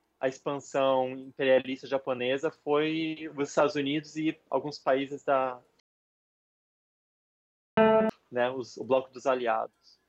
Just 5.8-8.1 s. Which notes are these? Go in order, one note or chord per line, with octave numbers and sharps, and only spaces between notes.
A3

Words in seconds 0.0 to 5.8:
a expansão imperialista japonesa foi os Estados Unidos e alguns países da,